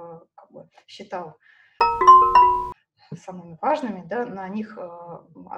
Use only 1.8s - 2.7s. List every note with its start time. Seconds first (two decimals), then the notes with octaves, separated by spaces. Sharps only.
1.81 A#4 A#5
2.01 F#4
2.07 C6
2.22 A#4
2.35 B5
2.42 F#4